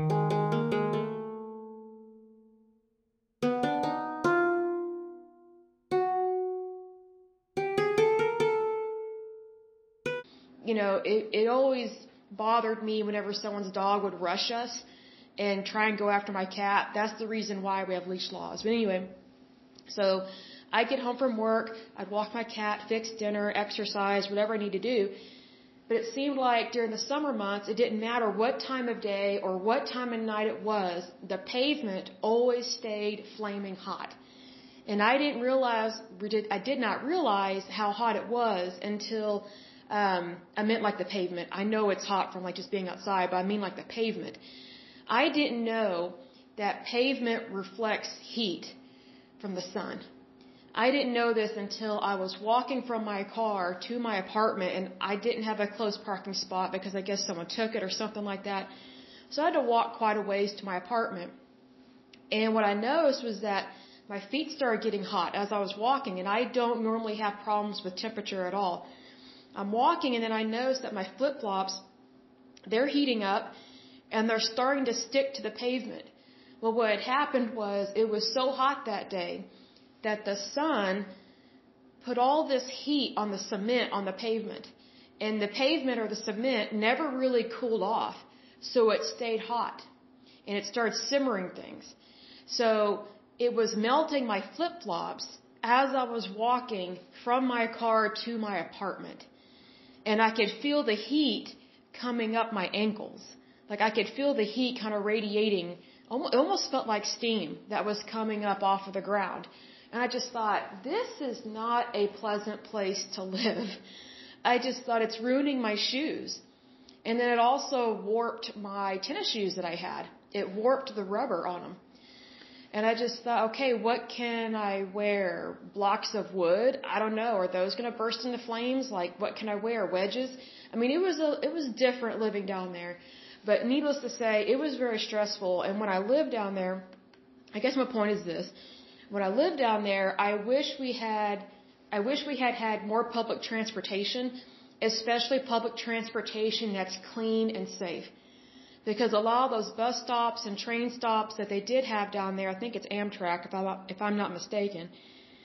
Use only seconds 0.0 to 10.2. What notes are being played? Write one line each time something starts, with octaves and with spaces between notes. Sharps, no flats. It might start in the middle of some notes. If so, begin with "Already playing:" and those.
Already playing: D#3
G#3
G#3
A#3
G#3
A3
B3
D4
D#4
F4
F#4
G4
G#4
A4
A#4
A4
B4